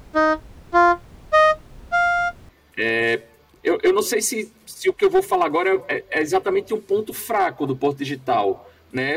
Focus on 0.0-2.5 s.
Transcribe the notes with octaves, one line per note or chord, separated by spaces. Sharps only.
D#4
F4
D#5
F5